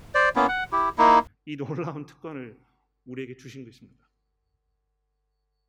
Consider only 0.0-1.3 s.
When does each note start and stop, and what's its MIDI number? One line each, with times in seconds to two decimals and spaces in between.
0.15 0.29 72
0.15 0.29 74
0.36 0.47 58
0.36 0.47 59
0.36 0.47 61
0.36 0.47 64
0.49 0.64 78
0.72 0.89 64
0.72 0.89 67
0.98 1.19 58
0.98 1.19 63
0.98 1.19 64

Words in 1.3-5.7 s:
이 놀라운 특권을 우리에게 주신 것입니다.